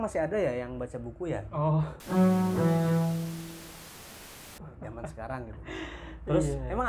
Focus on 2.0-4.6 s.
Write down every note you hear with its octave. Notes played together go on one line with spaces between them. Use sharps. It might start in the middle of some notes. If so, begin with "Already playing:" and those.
G#2 F#3
E3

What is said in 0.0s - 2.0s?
masih ada ya yang baca buku ya Oh.